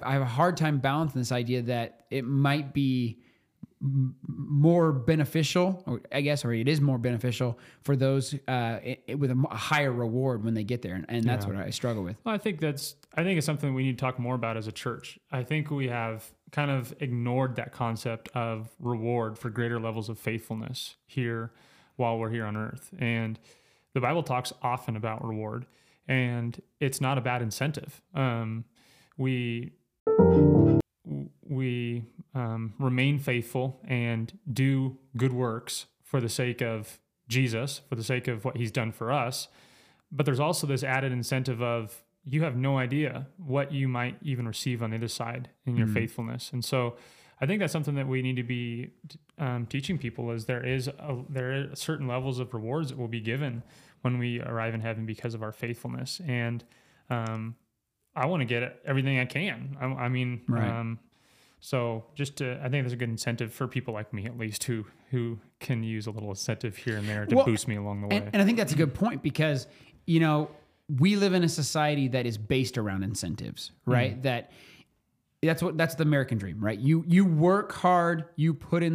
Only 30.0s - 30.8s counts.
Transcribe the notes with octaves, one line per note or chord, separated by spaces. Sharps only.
A4
F2 G4 A#4
D3
A2